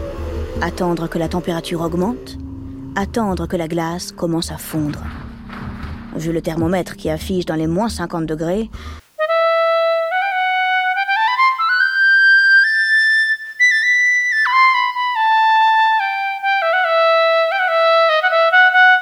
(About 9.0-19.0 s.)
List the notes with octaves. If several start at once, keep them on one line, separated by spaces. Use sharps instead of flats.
D#5
E5
F#5
G5
F#5
G5
G5
A5
B5
C6
E6
F#6
G6
A6
B6
A6
B6
A6
B5
C6
B5
B5
A5
G5
G5
E5
F#5
E5
G5
F#5
E5
D#5
F#5
E5
F#5
F#5